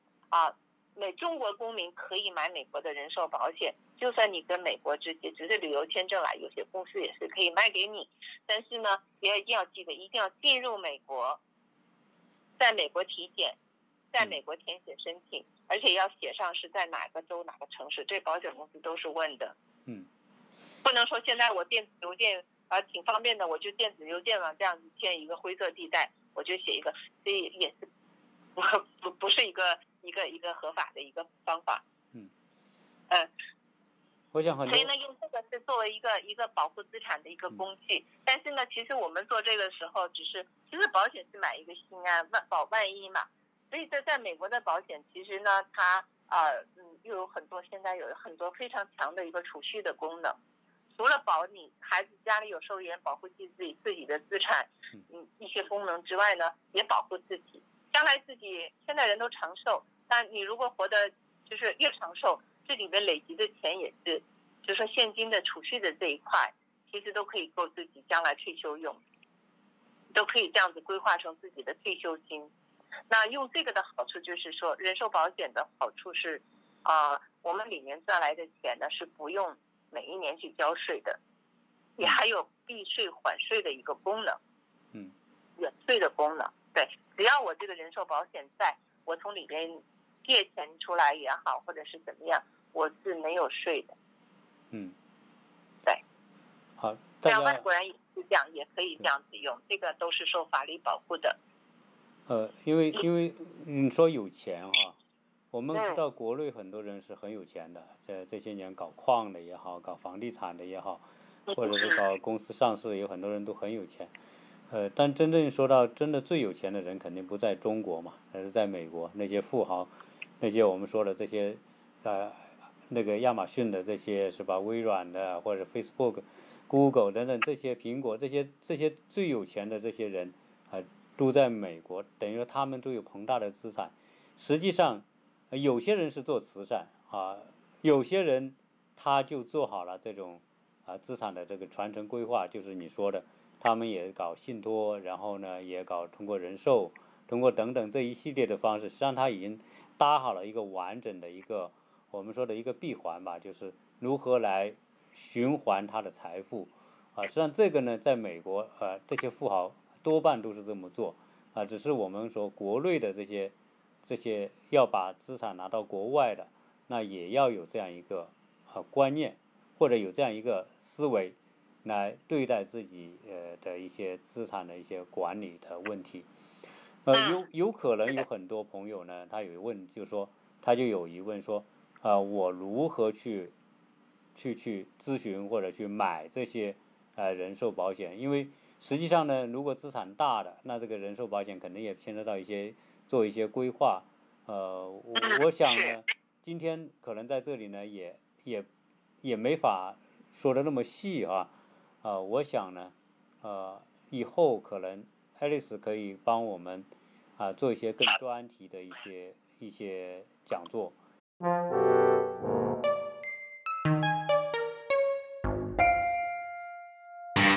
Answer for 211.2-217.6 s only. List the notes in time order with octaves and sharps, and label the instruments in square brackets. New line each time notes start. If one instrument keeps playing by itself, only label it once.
[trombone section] F3
F#2 B2 F#4 G4 A4 B4
D#2 G#2 B2 A3 A#3
[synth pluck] D5
C7
E6
D#3
G#5
D5
A#4
C#5
G#1
[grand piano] F5 C7 D7
[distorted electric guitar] G2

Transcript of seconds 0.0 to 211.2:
啊，美中国公民可以买美国的人寿保险，就算你跟美国直接只是旅游签证来，有些公司也是可以卖给你，但是呢，也一定要记得，一定要进入美国，在美国体检，在美国填写申请，而且要写上是在哪个州哪个城市，这保险公司都是问的。嗯不能说现在我电子邮件啊、挺方便的，我就电子邮件嘛，这样子建一个灰色地带，我就写一个，所以也是不不不是一个一个一个合法的一个方法。嗯嗯，我想所以呢，用这个是作为一个一个保护资产的一个工具。但是呢，其实我们做这个时候，只是其实保险是买一个心安，万保万一嘛。所以在在美国的保险，其实呢，它呃嗯又有很多现在有很多非常强的一个储蓄的功能。除了保你孩子家里有寿险，保护自己自己自己的资产，嗯一些功能之外呢，也保护自己。将来自己现在人都长寿，但你如果活得就是越长寿，这里面累积的钱也是，就是说现金的储蓄的这一块，其实都可以够自己将来退休用，都可以这样子规划成自己的退休金。那用这个的好处就是说，人寿保险的好处是，啊、我们里面赚来的钱呢是不用每一年去交税的，也还有避税缓税的一个功能。嗯免税的功能。对，只要我这个人寿保险在，我从里边借钱出来也好，或者是怎么样，我是没有税的。嗯，对，好，这大家样外国人也是这样，也可以这样子用，这个都是受法律保护的。呃，因为因为你说有钱哈，我们知嗯道国内很多人是很有钱的，这这些年搞矿的也好，搞房地产的也好，或者是搞公司上市，有很多人都很有钱。呃，但真正说到真的最有钱的人，肯定不在中国嘛，而是在美国。那些富豪，那些我们说的这些，呃，那个亚马逊的这些是吧？微软的或者 Facebook、Google 等等这些苹果这些这些最有钱的这些人 啊、都在美国，等于说他们都有庞大的资产。实际上，有些人是做慈善啊，有些人他就做好了这种啊资产的这个传承规划，就是你说的，他们也搞信托，然后呢也搞通过人寿，通过等等这一系列的方式，实际上他已经搭好了一个完整的一个我们说的一个闭环吧，就是如何来循环他的财富啊。实际上这个呢，在美国呃这些富豪多半都是这么做啊，只是我们说国内的这些这些要把资产拿到国外的，那也要有这样一个啊观念，或者有这样一个思维来对待自己呃的一些资产的一些管理的问题。呃，有有可能有很多朋友呢，他有问，就说他就有疑问说，啊、我如何去去去咨询或者去买这些呃人寿保险？因为实际上呢，如果资产大的，那这个人寿保险可能也牵扯到一些做一些规划。呃，我我想呢，今天可能在这里呢，也也也没法说的那么细啊。啊、我想呢，呃，以后可能爱丽丝可以帮我们啊、做一些更专题的一些一些讲座，